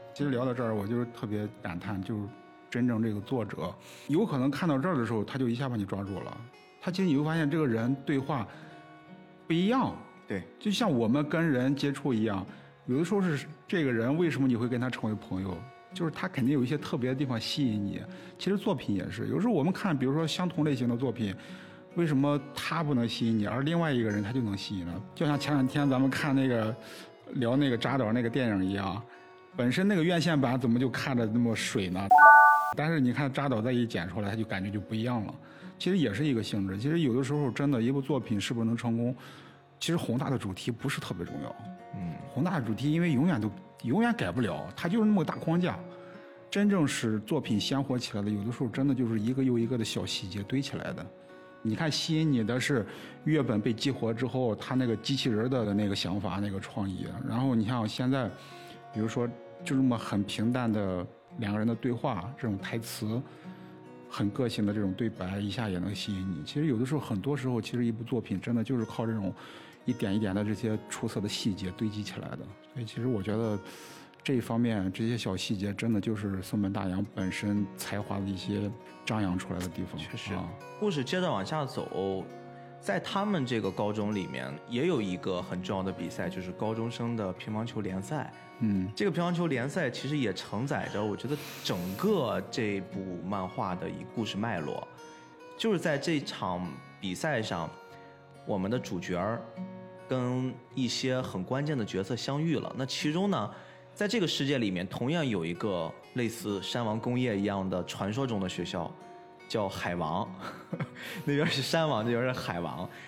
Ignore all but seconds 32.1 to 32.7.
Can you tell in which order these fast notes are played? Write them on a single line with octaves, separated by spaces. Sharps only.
F#5 A5 F#6 D6 E5